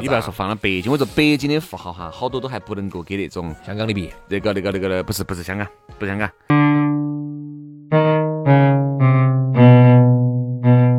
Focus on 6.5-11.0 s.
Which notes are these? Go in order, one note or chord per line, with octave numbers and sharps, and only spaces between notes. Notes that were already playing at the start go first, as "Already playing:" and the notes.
Already playing: D3
D#3
C#3
C3
B2
B2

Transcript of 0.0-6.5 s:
你不要说放到北京，我说北京的富豪哈，好多都还不能够给那种香港的比。那个那个那个不是不是香港，不是香港，